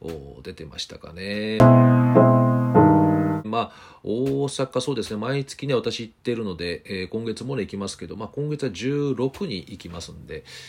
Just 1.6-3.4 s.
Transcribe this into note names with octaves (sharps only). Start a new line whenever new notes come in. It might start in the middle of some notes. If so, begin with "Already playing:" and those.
Already playing: B2 G#3 C4 E4
B2 G#3 C4 E4
G2 D#3 G#3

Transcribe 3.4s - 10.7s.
まあ、大阪そうですね、毎月ね、私行ってるので、えー今月もね、行きますけど、まあ、今月は16に行きますんで、